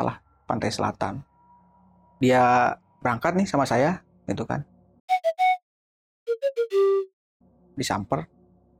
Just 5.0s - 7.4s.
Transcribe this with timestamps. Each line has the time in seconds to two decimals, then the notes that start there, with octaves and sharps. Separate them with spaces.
5.09 F#5
5.24 E5
5.38 F#5
6.27 A#4
6.42 C#5
6.57 A#4
6.72 G4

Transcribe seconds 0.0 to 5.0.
lah pantai selatan. Dia berangkat nih sama saya gitu kan.